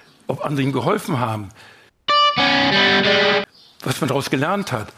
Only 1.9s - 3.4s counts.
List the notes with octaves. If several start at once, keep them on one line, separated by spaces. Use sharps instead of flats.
D5
B3 C#4
G3 B3
G3 G#3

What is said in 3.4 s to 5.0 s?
was man daraus gelernt hat.